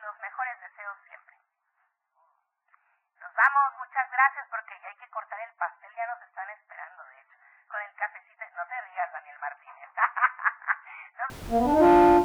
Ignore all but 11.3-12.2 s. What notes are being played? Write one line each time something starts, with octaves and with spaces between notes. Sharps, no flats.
A#3
B3
D4
D#4
D4 F4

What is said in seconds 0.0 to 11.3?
los mejores deseos siempre. Nos vamos, muchas gracias porque ya hay que cortar el pastel, ya nos están esperando, de hecho, con el cafecito. No te rías, Daniel Martínez. nos